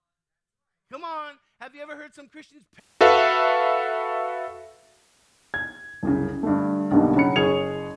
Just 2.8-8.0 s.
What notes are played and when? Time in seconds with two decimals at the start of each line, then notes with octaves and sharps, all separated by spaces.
3.01 F#4 A4 B4 E5 F5
5.54 G#6
6.03 C2 F#2 C#3
6.43 G2 D3 A3
6.91 B1 G2 B2 D3 G3 A#3
7.15 C#3 F#3 F#5 B5 C#7
7.36 F#1 G#4 C#5 G#6 C#7 F7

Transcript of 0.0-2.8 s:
Come on. Have you ever heard some Christians